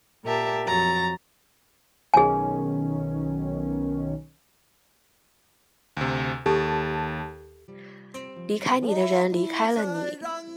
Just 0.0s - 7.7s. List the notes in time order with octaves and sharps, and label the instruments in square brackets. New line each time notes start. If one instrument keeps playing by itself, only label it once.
[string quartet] A#2 G4 A#4 E5 A5
F2 F#3 A#5 A6
[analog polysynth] B1 D#3 C#4 [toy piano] G#4 G#5
[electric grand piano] D2 C3
[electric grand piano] D#2 A5 [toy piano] G4 A4